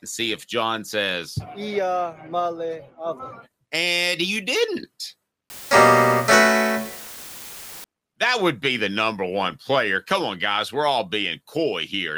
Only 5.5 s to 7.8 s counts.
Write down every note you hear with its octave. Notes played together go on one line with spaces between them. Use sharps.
B2 G3 A#3 C#4
A3 C#4 F#4 B4